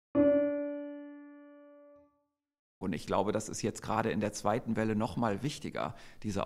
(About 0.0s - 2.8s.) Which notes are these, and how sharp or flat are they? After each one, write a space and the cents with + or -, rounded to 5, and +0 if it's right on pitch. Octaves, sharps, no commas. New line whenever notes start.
D4 -25